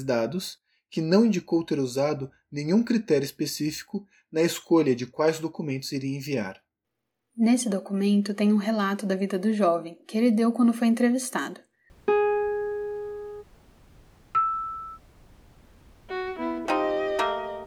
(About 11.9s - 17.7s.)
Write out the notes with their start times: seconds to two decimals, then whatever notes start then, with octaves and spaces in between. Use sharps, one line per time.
12.08 G#4
14.35 E6
16.10 F#4
16.39 B3 E4
16.68 F3 C4 D#4 G4 D#5
17.19 A3 A#3 A#4